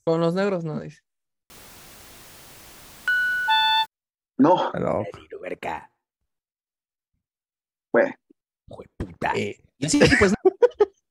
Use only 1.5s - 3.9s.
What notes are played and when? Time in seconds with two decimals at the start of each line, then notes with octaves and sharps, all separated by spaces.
3.08 F#6
3.48 A5